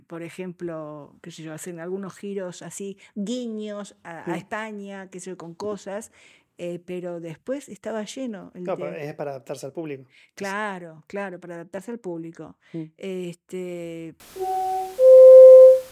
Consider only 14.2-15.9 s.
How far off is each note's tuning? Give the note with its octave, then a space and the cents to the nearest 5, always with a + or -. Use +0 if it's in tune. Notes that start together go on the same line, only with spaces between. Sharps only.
F#4 +30
C5 -15